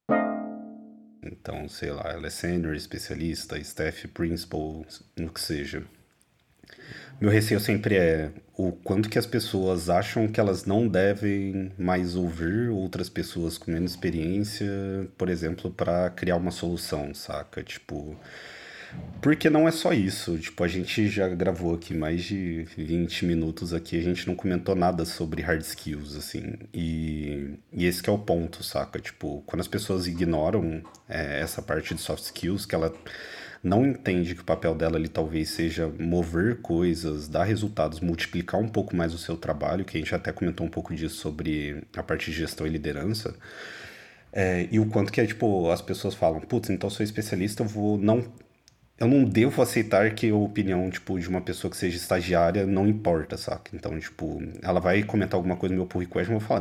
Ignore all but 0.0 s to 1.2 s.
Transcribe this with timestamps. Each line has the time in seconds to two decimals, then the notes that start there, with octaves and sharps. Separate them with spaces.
0.09 A3 C4 D4 D#5 F5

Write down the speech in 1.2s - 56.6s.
Então, sei lá, ela é sênior, especialista, staff, principal, no que seja. Meu receio sempre é o quanto que as pessoas acham que elas não devem mais ouvir outras pessoas com menos experiência, por exemplo, para criar uma solução, saca? Tipo, porque não é só isso. Tipo, a gente já gravou aqui mais de 20 minutos aqui, a gente não comentou nada sobre hard skills, assim. E, e esse que é o ponto, saca? Tipo, quando as pessoas ignoram é, essa parte de soft skills, que ela não entende que o papel dela ali talvez seja mover coisas, dar resultados, multiplicar um pouco mais o seu trabalho, que a gente até comentou um pouco disso sobre a parte de gestão e liderança. É, e o quanto que é, tipo, as pessoas falam, putz, então sou especialista, eu vou não eu não devo aceitar que a opinião, tipo, de uma pessoa que seja estagiária não importa, saca? Então, tipo, ela vai comentar alguma coisa no meu pull request e eu vou falar,